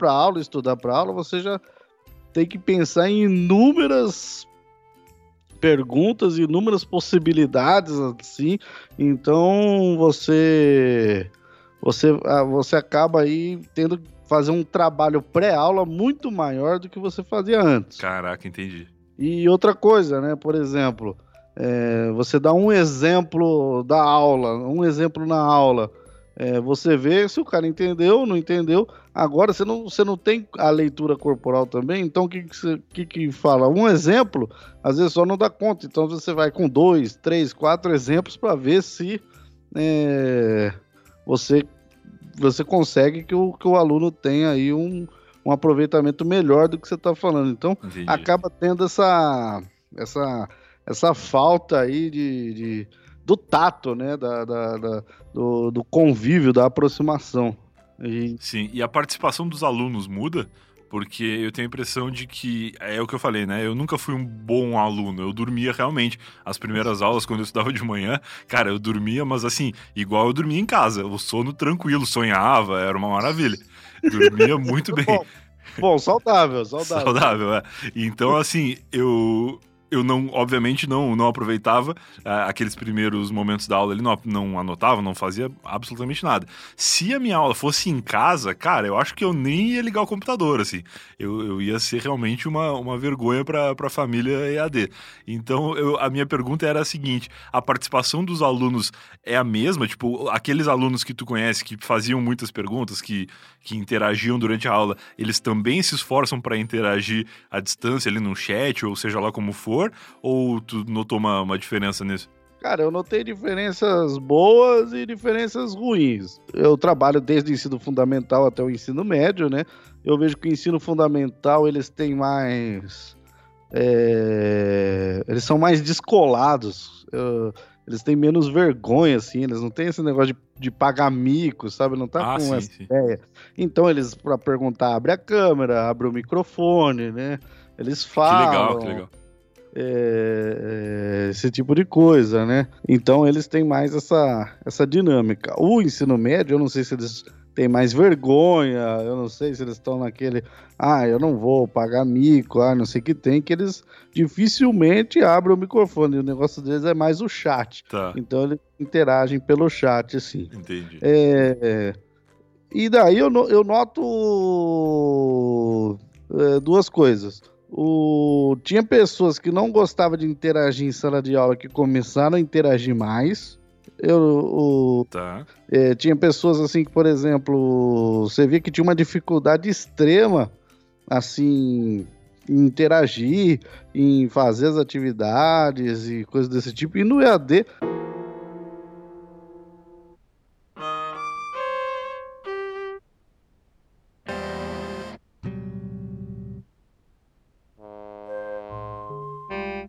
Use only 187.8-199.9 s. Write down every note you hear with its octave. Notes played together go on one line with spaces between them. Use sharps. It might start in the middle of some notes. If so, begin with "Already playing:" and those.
E3 F3 A#3 E4 F#4 G#4
D#3 D#5
D6
C5 C#5
G4
E2 A#2 G3 G#3 C5
D1 B2 F#3 G3
G#2
C5
B1 A2 C6
D3 G#4
C2 G3 G#3 F4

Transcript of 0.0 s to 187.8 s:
para a aula, estudar para a aula, você já tem que pensar em inúmeras perguntas, inúmeras possibilidades, assim. Então você você ah, você acaba aí tendo que fazer um trabalho pré-aula muito maior do que você fazia antes. Caraca, entendi. E outra coisa, né? Por exemplo, é, você dá um exemplo da aula, um exemplo na aula. É, você vê se o cara entendeu, não entendeu. Agora você não, você não tem a leitura corporal também, então o que, que, que, que fala? Um exemplo, às vezes só não dá conta. Então você vai com dois, três, quatro exemplos para ver se é, você, você consegue que o, que o aluno tenha aí um, um aproveitamento melhor do que você está falando. Então Entendi. acaba tendo essa, essa, essa falta aí de, de do tato, né? Da, da, da do, do, convívio, da aproximação. E... Sim, e a participação dos alunos muda? Porque eu tenho a impressão de que, é o que eu falei, né? Eu nunca fui um bom aluno, eu dormia realmente. As primeiras aulas, quando eu estudava de manhã, cara, eu dormia, mas assim, igual eu dormia em casa. O sono tranquilo, sonhava, era uma maravilha. Dormia muito bem. Bom, bom saudável, saudável. Saudável, é. Então, assim, eu eu não, obviamente, não, não aproveitava uh, aqueles primeiros momentos da aula, ele não, não anotava, não fazia absolutamente nada. Se a minha aula fosse em casa, cara, eu acho que eu nem ia ligar o computador, assim. Eu, eu ia ser realmente uma, uma vergonha para a família EAD. Então, eu, a minha pergunta era a seguinte: a participação dos alunos é a mesma? Tipo, aqueles alunos que tu conhece que faziam muitas perguntas, que, que interagiam durante a aula, eles também se esforçam para interagir à distância ali no chat, ou seja lá como for? Ou tu notou uma, uma diferença nisso? Cara, eu notei diferenças boas e diferenças ruins. Eu trabalho desde o ensino fundamental até o ensino médio, né? Eu vejo que o ensino fundamental eles têm mais. É, eles são mais descolados. Eu, eles têm menos vergonha, assim. Eles não têm esse negócio de, de pagar mico, sabe? Não tá ah, com sim, essa sim. ideia. Então, eles, para perguntar, abre a câmera, abre o microfone, né? Eles falam. Que legal, que legal é, é, esse tipo de coisa, né? Então eles têm mais essa, essa dinâmica. O ensino médio, eu não sei se eles têm mais vergonha, eu não sei se eles estão naquele, ah, eu não vou pagar mico, ah, não sei o que tem, que eles dificilmente abrem o microfone. O negócio deles é mais o chat. Tá. Então eles interagem pelo chat, assim. Entendi. É, e daí eu, eu noto é, duas coisas o... Tinha pessoas que não gostavam de interagir em sala de aula que começaram a interagir mais. Eu, o... tá. é, tinha pessoas assim que, por exemplo, você via que tinha uma dificuldade extrema assim em interagir, em fazer as atividades e coisas desse tipo. E no EAD